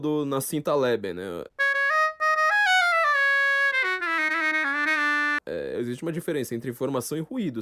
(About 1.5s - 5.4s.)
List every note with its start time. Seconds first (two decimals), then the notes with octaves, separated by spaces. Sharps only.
1.59 C#5
1.75 C#5
1.90 D#5
2.21 D#5
2.36 D#5
2.50 G#5
2.66 F#5
2.81 F5
2.92 E5
3.04 D5
3.15 C#5
3.72 C5
3.83 F#4
4.01 F4
4.07 E4
4.18 D#4
4.29 D#4
4.34 E4
4.41 D#4
4.52 D#4
4.64 C#4
4.74 D4
4.86 D#4
4.97 D4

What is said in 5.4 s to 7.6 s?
É, existe uma diferença entre informação e ruído.